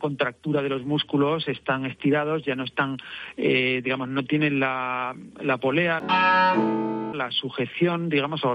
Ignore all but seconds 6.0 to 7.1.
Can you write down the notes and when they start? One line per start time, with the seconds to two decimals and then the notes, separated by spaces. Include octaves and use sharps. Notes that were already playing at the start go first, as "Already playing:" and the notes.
Already playing: F#2 D#3 A3 C#4 F#4
6.09 F#3
6.53 C3 E3 A3 D#4 A4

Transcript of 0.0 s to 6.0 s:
contractura de los músculos, están estirados, ya no están eh, digamos, no tienen la, la, polea,